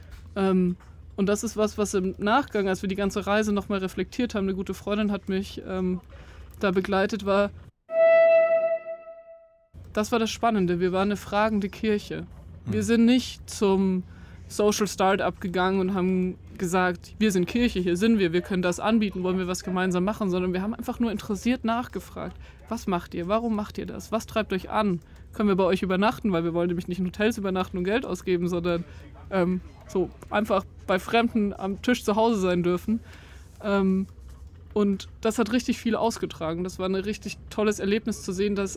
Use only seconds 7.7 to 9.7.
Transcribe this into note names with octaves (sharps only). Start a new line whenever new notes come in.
E5